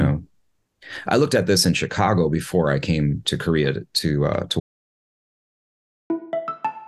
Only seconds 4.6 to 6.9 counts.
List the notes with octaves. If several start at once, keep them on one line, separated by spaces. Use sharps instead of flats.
E4
E5
E6
A5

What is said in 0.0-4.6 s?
know i looked at this in chicago before i came to korea to to, uh, to